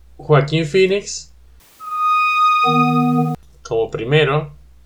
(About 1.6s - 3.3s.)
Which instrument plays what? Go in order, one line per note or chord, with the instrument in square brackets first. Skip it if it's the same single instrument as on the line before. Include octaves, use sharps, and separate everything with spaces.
[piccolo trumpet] D#6
[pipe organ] D#3 B3